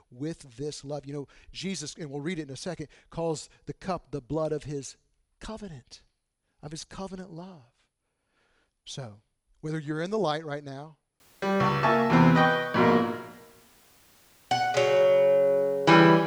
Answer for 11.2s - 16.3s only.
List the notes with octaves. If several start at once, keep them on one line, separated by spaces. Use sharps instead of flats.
G3
C#2
A#3 E5 G#5 A5 C#6
E2 C3 E3 B3 C4
B4 D#5 G5 C#6
A#1 G#2 B2 A#3
F#5
C#3 F#3
E3 G3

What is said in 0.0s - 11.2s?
with this love. You know, Jesus, and we'll read it in a second, calls the cup the blood of his covenant, of his covenant love. So, whether you're in the light right now